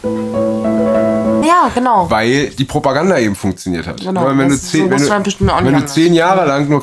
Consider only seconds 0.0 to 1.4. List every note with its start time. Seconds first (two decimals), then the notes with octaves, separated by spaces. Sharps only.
0.04 A2 B4
0.34 A2 C#5
0.64 A2 E5
0.78 B4
0.86 C#5
0.94 A2 E5
1.24 A2 C#5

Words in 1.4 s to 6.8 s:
ja, genau. Weil die Propaganda eben funktioniert hat. Genau, Ne, wenn du, das ist zehn, in wenn, du, wenn du zehn Jahre lang nur